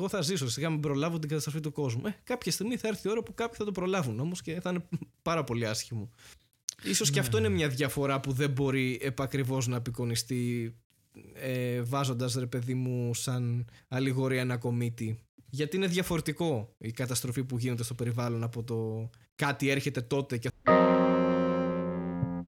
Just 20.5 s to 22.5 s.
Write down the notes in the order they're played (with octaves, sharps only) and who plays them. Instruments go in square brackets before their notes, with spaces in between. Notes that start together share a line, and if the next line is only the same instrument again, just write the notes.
[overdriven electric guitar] F2 [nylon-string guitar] F#3 A#4 [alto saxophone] C4 [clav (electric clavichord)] D#5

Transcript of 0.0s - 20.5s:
εγώ θα ζήσω, σιγά μην προλάβω την καταστροφή του κόσμου. Ε, κάποια στιγμή θα έρθει η ώρα που κάποιοι θα το προλάβουν όμως και θα είναι πάρα πολύ άσχημο. Ίσως και αυτό είναι μια διαφορά που δεν μπορεί επακριβώς να απεικονιστεί ε, βάζοντας ρε παιδί μου σαν αλληγορία ένα κομίτι. Γιατί είναι διαφορετικό η καταστροφή που γίνεται στο περιβάλλον από το κάτι έρχεται τότε και